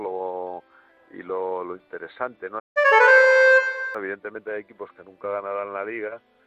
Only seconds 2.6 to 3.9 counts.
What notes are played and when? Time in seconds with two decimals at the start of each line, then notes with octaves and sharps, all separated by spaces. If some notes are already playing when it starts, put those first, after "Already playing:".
2.77 D5
2.84 C#5
2.92 A4
2.99 B4
3.07 C5